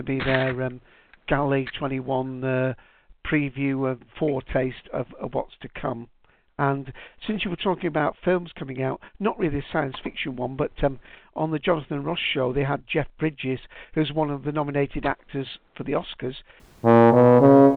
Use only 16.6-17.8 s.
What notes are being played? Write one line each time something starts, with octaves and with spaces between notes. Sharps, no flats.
A#2
B2
C#3